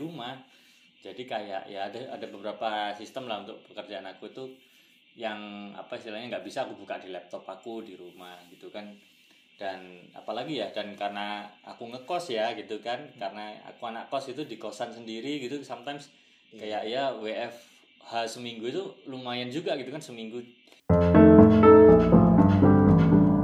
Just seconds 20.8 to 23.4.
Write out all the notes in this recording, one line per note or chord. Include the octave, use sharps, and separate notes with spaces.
F2
D#3 A3
A2
A3 D#4 A4
A#1
A2 F3
G2
D3 G3 C4 G4
A1
A2 G3 D4 G4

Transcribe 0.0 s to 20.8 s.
rumah. Jadi kayak ya ada ada beberapa sistem lah untuk pekerjaan aku itu yang apa istilahnya nggak bisa aku buka di laptop aku di rumah gitu kan. Dan apalagi ya dan karena aku ngekos ya gitu kan karena aku anak kos itu di kosan sendiri gitu sometimes kayak ya WFH seminggu itu lumayan juga gitu kan seminggu